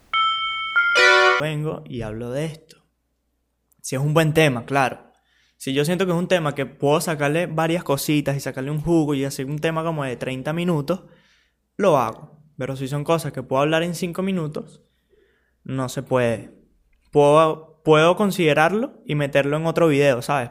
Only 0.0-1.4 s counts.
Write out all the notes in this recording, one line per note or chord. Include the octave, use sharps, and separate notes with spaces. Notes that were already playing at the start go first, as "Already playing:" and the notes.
E6 C#7 G7
F6 C7 C#7
F#4 B4 D5